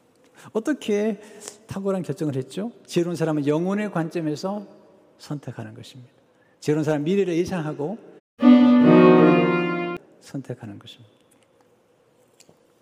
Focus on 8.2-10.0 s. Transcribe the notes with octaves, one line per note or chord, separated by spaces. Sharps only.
B3 D4
D#3 F3 F#4
F4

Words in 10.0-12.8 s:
선택하는 것입니다.